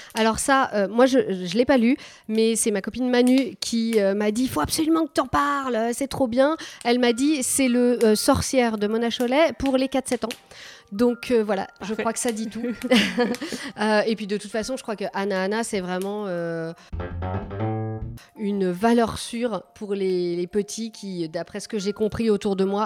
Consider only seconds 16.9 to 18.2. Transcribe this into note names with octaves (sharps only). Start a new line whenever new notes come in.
E2
F2
F2
F#2
G2
F#2
G2
A2
A#2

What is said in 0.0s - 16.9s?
Alors ça, euh, moi, je ne l'ai pas lu, mais c'est ma copine Manu qui euh, m'a dit, il faut absolument que tu en parles, c'est trop bien. Elle m'a dit, c'est le sorcière de Mona Cholet pour les 4-7 ans. Donc euh, voilà, je crois que ça dit tout. Euh, et puis de toute façon, je crois que Anna Anna, c'est vraiment euh,